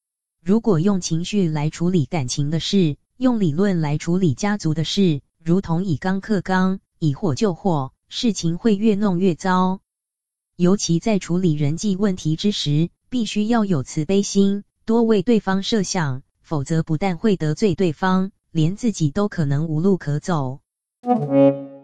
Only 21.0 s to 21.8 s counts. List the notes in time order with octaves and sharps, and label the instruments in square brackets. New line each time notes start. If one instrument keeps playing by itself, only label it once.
[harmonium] B3
A3
D3
C#3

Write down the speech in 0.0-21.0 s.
如果用情绪来处理感情的事，用理论来处理家族的事，如同以刚克刚，以火救火，事情会越弄越糟。尤其在处理人际问题之时，必须要有慈悲心，多为对方设想，否则不但会得罪对方，连自己都可能无路可走。